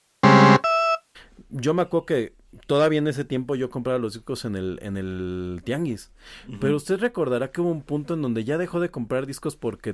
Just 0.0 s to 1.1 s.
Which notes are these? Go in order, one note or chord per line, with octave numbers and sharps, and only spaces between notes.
C#3 G3 G#3 C4
E5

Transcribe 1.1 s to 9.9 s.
yo me acuerdo que todavía en ese tiempo yo compraba los discos en el, en el Tianguis. Pero usted recordará que hubo un punto en donde ya dejó de comprar discos porque